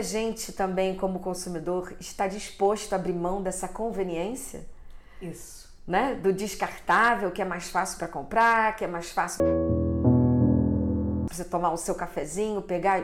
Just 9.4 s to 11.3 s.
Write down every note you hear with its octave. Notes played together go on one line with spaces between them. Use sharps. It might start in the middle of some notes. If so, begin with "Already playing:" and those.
Already playing: E2 C#5
E1
B2
E1